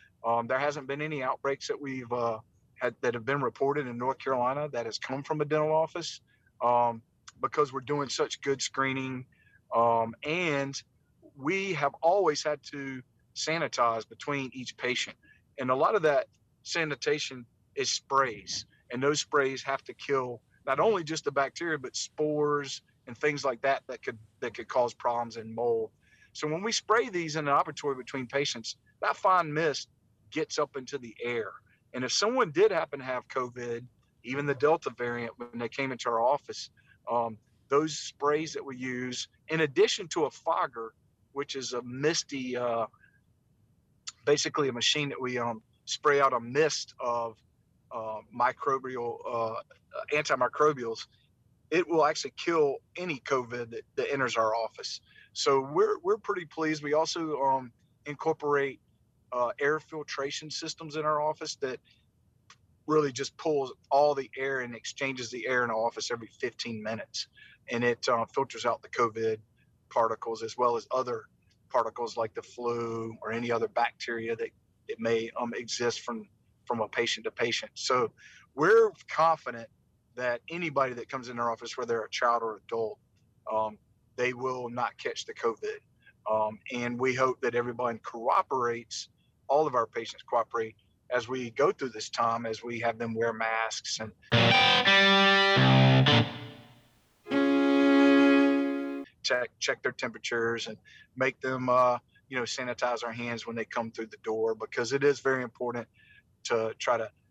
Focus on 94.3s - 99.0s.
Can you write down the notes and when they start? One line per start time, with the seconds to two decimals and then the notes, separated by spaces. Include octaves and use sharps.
94.33 A#2 F#3
94.51 B3 G5
94.87 G3
95.56 C2
96.08 A#2 D3
97.29 C#4 F4 G#4